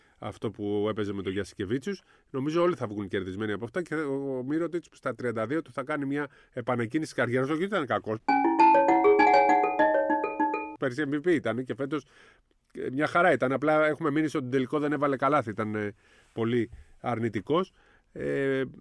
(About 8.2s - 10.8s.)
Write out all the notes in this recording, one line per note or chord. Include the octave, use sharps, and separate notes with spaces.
C#4 G#5
E4
E4 A5
C#5
E4 F#5
G#4
D#4 G#5
F#5
C#5 G#5
D#4 F#5
A4
D#4 D#5
C#5
D#4
A4
D#4
A4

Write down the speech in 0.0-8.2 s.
αυτό που έπαιζε με τον Γιασικεβίτσιου. Νομίζω όλοι θα βγουν κερδισμένοι από αυτά και ο Μύρωτιτ στα 32 του θα κάνει μια επανεκκίνηση καριέρας. Όχι, ήταν κακός.